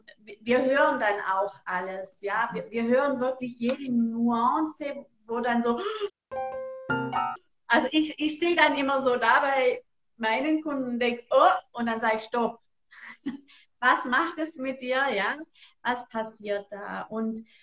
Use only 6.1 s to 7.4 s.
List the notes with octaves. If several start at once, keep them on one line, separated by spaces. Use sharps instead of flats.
C5 G5
C5
C3 A#3 A5 F6
F#5 G5 A5 A#5 D#6 E6